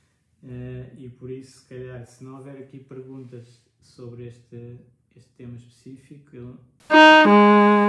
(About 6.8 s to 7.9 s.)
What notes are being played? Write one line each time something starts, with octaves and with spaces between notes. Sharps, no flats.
D#4
G#3